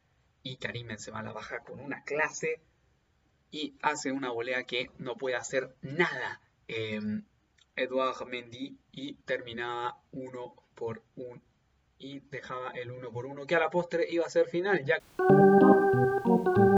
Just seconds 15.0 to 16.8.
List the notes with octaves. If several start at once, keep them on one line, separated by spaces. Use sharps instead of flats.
F#4
D3 G3 G4
G3 C4 D#4
B2
F#3 A#3
F#4
A2 G3 G4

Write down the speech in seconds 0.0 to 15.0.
y Karim va a la baja con una clase y hace una volea que no puede hacer nada. Eh, Eduard Mendy y terminaba uno por un y dejaba el uno por uno, que a la postre iba a ser final, ya